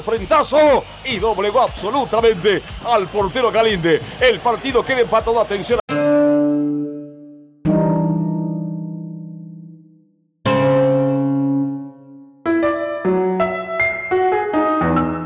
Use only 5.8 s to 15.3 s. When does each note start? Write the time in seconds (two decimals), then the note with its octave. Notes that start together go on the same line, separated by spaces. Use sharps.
5.89 D3 C4
7.65 E3 G3 D4 D#4
10.45 C#3 C4
12.46 E4
12.63 D5
13.05 F#3
13.40 E5
13.80 C7
14.11 F#4
14.32 G#4
14.53 D#4
14.81 E2
14.96 E6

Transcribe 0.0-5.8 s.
frentazo y doblegó absolutamente al portero Galinde. El partido queda empatado. Atención